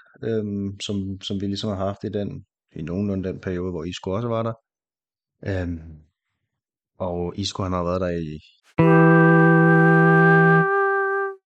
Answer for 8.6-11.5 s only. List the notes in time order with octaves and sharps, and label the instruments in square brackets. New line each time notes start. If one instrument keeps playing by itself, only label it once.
[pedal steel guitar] E3 [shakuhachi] G4